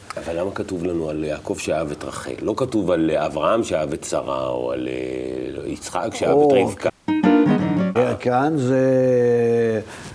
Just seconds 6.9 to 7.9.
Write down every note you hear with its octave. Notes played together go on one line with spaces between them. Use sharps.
D#4
A#3 D4 D#4 F4 A#4 B4
D#3 G#3 B3 D#5
F#2 D3 E3 D4 D#4
F#3 C#4 D5